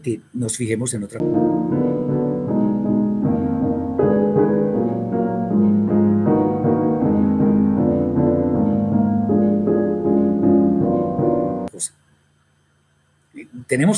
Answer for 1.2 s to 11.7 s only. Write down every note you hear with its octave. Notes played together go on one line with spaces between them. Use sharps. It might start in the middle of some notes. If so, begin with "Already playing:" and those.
Already playing: D3 F3 A#3 D#4
D3 F3 A#3 D#4
D3 F#3 B3
D3 F#3 B3
B2 G#3 D#4
B2 G#3 D#4
F2 D#3 A#3
F2 D#3 A#3
D#3 G#3 D4 G#4 B4
D#3 G#3 D4 G#4 B4
A#2 F#3 A#3
A#2 F#3 A#3
G#2 F3 G#3
G#2 F3 G#3
D#3 A#3 D#4 F#4 B4
D#3 A#3 D#4 F#4 B4
F2 D#3 G#3
F2 D#3 G#3
F2 D3 F3 B3 D4
F2 D3 F3 B3 D4
G#2 D#3 A#3
G#2 D#3 A#3
F3 G#3 D4 G#4
F3 G#3 D4 G#4
F#2 F3 G#3 D4
F#2 F3 G#3 D4
D#3 F#3 B3 D4 F4
D#3 F#3 B3 D4 F4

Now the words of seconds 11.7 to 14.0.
cosa. Tenemos